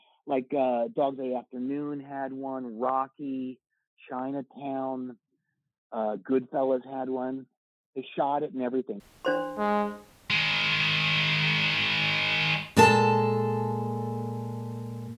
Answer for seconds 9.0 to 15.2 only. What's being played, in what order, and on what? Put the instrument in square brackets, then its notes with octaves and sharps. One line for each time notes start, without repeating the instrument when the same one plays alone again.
[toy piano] D4 C5 C6
[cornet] G#3
[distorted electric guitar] D#3 G#3
[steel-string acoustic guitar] A#2 G#3 A4 A5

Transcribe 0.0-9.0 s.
like uh, Dog Day Afternoon had one, Rocky, Chinatown, uh, Goodfellas had one. They shot it and everything.